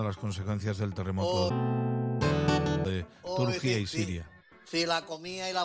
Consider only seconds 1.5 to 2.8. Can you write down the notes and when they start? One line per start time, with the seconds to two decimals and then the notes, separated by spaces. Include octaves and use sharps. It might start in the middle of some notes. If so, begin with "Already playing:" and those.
Already playing: B2 A3 C4
2.21 E2 D3 F#3 B3 A4 C5
2.48 D4 F#4
2.66 D4